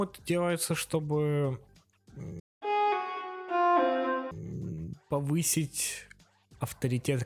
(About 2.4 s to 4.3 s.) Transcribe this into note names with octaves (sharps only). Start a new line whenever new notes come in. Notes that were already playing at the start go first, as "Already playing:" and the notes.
G#4
F#4
F4
C4